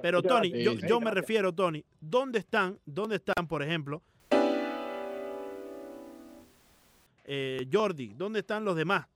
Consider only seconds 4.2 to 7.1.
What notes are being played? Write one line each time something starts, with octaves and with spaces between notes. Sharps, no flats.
B3 C#4 D4 E4 G4